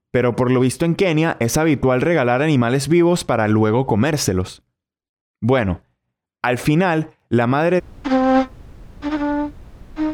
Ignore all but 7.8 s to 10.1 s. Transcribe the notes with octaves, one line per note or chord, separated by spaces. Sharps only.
D4
C4
D4
D#4
D4
D#4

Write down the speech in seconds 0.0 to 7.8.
pero por lo visto en Kenia es habitual regalar animales vivos para luego comérselos. Bueno, al final, la madre